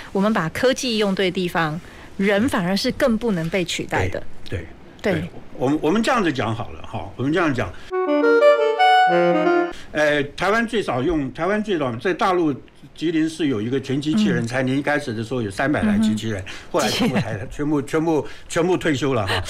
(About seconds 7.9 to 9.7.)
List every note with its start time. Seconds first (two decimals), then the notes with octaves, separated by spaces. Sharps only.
7.92 F#4
8.07 D4
8.22 A#4
8.41 D5
8.59 A4
8.79 F#5
9.10 F3
9.33 D#4
9.45 F4